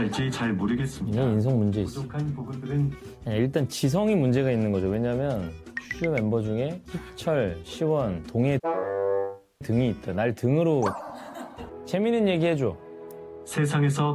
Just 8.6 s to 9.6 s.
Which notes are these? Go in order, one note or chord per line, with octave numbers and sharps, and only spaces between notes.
E3
F#2
G2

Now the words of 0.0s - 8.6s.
할지 잘 모르겠습니다. 얘는 인성 문제 있어. 부족한 부분들은 야, 일단 지성이 문제가 있는 거죠. 왜냐면 슈 멤버 중에 희철, 시원, 동해